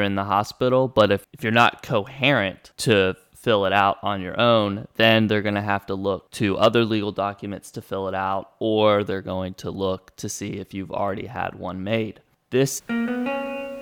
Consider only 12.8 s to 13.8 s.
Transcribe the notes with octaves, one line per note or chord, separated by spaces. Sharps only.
A#3
B3
C#4